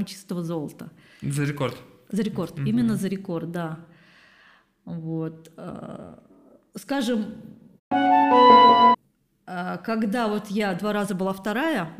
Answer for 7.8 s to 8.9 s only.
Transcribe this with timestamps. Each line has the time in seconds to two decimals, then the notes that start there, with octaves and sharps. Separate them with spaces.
7.91 C#4 F#5
8.10 A5
8.31 B3 B5
8.50 A#3
8.69 A#3